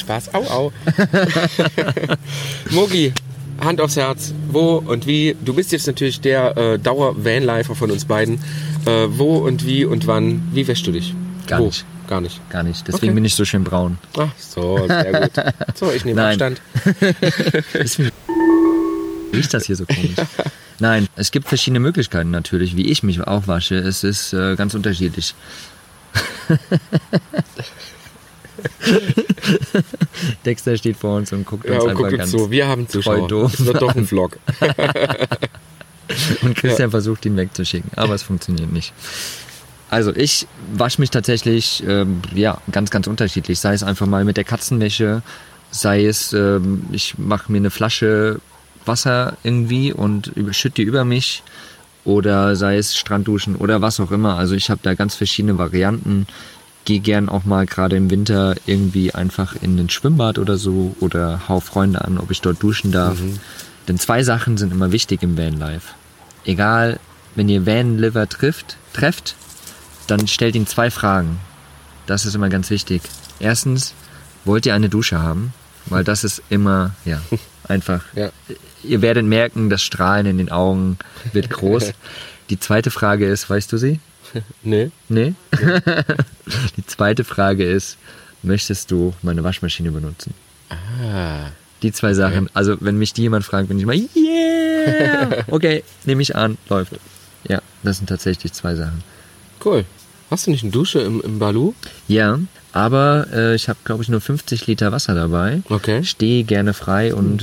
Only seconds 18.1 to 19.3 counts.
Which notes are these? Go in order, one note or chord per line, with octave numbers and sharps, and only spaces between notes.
E4
E4
G4
G4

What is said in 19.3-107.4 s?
riecht das hier so komisch. Nein, es gibt verschiedene Möglichkeiten natürlich, wie ich mich auch wasche. Es ist äh, ganz unterschiedlich. Dexter steht vor uns und guckt uns Ja, und einfach guck ganz uns zu. Wir haben Zuschauer. doof Es wird doch ein Vlog. Und Christian versucht ihn wegzuschicken, aber es funktioniert nicht. Also ich wasche mich tatsächlich ähm, ja ganz ganz unterschiedlich. Sei es einfach mal mit der Katzenwäsche, sei es ähm, ich mache mir eine Flasche Wasser irgendwie und schütte die über mich oder sei es Strandduschen oder was auch immer. Also ich habe da ganz verschiedene Varianten. Gehe gern auch mal gerade im Winter irgendwie einfach in ein Schwimmbad oder so oder hau Freunde an, ob ich dort duschen darf. Denn zwei Sachen sind immer wichtig im Vanlife. Egal, wenn ihr Vanliver trifft, trefft, dann stellt ihn zwei Fragen. Das ist immer ganz wichtig. Erstens, wollt ihr eine Dusche haben? Weil das ist immer, ja, einfach. Ja. Ihr werdet merken, das Strahlen in den Augen wird groß. Die zweite Frage ist, weißt du sie? Nee. Nee? Die zweite Frage ist, möchtest du meine Waschmaschine benutzen? Ah. Die zwei Sachen. Also, wenn mich die jemand fragt, bin ich mal, yeah! Okay, nehme ich an, läuft. Ja, das sind tatsächlich zwei Sachen. Cool. Hast du nicht eine Dusche im, im Balu? Ja, aber äh, ich habe, glaube ich, nur 50 Liter Wasser dabei. Okay. Stehe gerne frei und